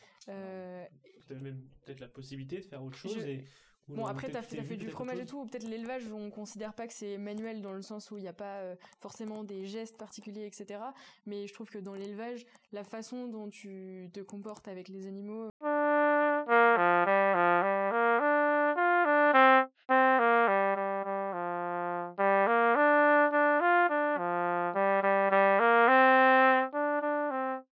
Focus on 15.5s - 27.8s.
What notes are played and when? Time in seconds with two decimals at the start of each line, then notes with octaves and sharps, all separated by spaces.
15.63 D4
16.49 A#3
16.77 F3
17.06 G3
17.34 F3
17.62 G3
17.91 A#3
18.20 D4
18.76 F4
19.05 D4
19.34 C4
19.90 C4
20.19 A#3
20.47 G3
20.76 G3
21.04 G3
21.33 F3
22.18 G3
22.47 A#3
22.76 D4
23.32 D4
23.61 F4
23.89 D4
24.18 F3
24.75 G3
25.03 G3
25.31 G3
25.60 A#3
25.88 C4
26.74 D4
27.02 D4
27.31 C4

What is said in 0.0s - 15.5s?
Euh... Peut-être même peut-être la possibilité de faire autre chose et Bon, après, t'as fait, as fait du fromage et tout, peut-être l'élevage, on considère pas que c'est manuel dans le sens où il n'y a pas euh, forcément des gestes particuliers, etc. Mais je trouve que dans l'élevage, la façon dont tu te comportes avec les animaux,